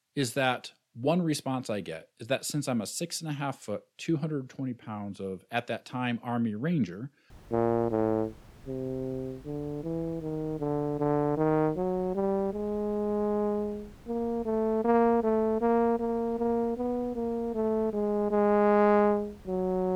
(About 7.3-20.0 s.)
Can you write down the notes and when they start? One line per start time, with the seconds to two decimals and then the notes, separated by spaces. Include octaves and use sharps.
7.51 A#2
7.90 A2
8.67 C3
9.45 D3
9.83 E3
10.22 D#3
10.60 D3
10.99 D3
11.37 D#3
11.76 F#3
12.15 G3
12.53 G#3
14.07 A#3
14.45 A3
14.84 A#3
15.23 A3
15.61 A#3
16.00 A#3
16.38 A#3
16.77 B3
17.15 A#3
17.54 A3
17.93 G#3
18.30 G#3
19.47 F#3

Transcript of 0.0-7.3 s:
is that one response I get is that since I'm a six and a half foot, 220 pounds of, at that time, Army Ranger,